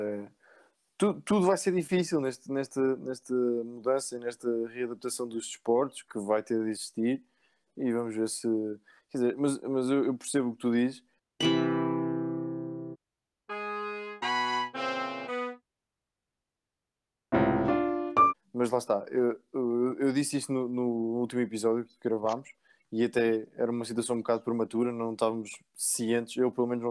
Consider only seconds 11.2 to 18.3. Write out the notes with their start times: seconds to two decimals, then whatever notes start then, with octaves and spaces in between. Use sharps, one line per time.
11.40 C3 E3 B5
13.49 G#3 G#4
14.21 B2 F#4 G#5 B5
14.74 A#2 C#3 E3 C4
15.27 B3
17.32 C#2 A2 C3
17.68 D4 F4
18.17 D6